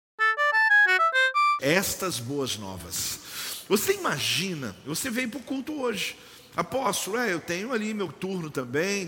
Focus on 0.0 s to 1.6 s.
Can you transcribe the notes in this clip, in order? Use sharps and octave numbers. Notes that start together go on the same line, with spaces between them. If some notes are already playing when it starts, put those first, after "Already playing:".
A4
D5
A5
G#5
F#4
E5
C5
D6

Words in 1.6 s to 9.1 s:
estas boas novas. Você imagina, você veio para o culto hoje. Apóstolo, é, eu tenho ali meu turno também